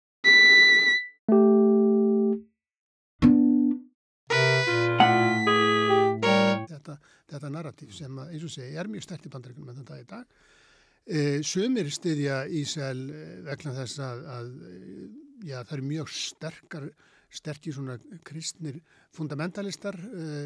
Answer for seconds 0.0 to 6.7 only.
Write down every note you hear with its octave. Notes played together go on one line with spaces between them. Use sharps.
B6
A3 G4
B3 D4
C3 A#4 B4
A#2 F4
A2 F#5 B6
G#4
G4
G3 A#4 C#5 G5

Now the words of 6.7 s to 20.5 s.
þetta, þetta narratív sem að, eins og segi er mjög stert í bandreikunum en þetta í dag E, sumir styðja Ísæl eh, vegna þess að, að já, það eru mjög sterkar, sterkir svona kristnir fundamentalistar e,